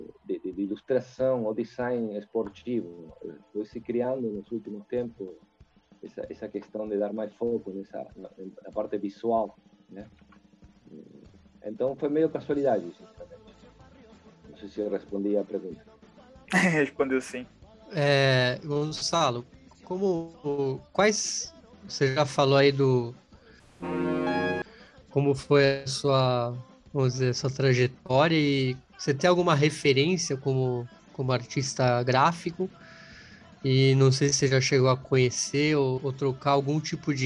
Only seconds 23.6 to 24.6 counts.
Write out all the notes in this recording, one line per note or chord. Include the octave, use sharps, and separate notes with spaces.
F2 D#3 F3
F#2 G#5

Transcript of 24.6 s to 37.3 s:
como foi a sua vamos dizer sua trajetória e você tem alguma referência como como artista gráfico e não sei se você já chegou a conhecer ou, ou trocar algum tipo de